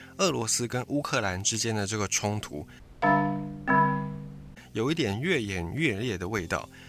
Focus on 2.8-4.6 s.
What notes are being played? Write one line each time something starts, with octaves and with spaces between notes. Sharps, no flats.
D3 G3 D4 F5
D3 G3 C4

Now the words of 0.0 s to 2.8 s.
俄罗斯跟乌克兰之间的这个冲突，